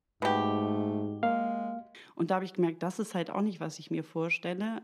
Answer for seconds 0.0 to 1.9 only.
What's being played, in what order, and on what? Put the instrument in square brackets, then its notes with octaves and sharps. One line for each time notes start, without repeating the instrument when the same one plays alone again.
[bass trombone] G#2 [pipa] B2 G4 [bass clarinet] A3
[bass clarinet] G#3 [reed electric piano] A#3 F5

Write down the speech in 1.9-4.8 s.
Und da habe ich gemerkt, das ist halt auch nicht, was ich mir vorstelle.